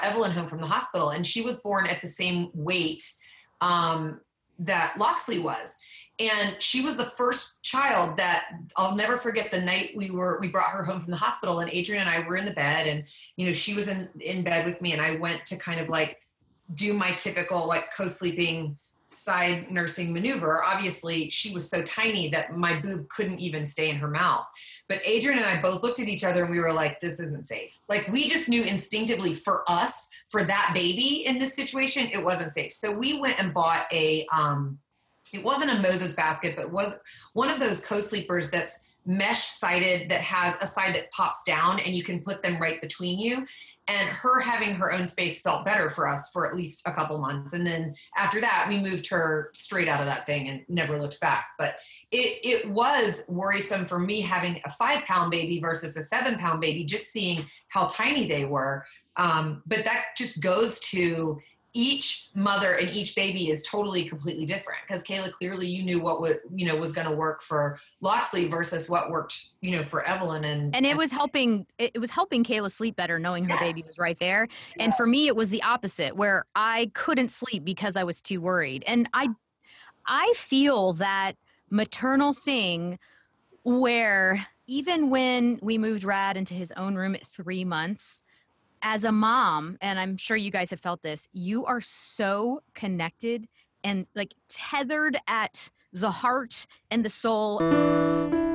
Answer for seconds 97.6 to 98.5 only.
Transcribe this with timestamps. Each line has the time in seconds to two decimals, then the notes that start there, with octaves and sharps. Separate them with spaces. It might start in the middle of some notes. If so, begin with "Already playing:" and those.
Already playing: E3 E4
97.71 D4
98.32 E4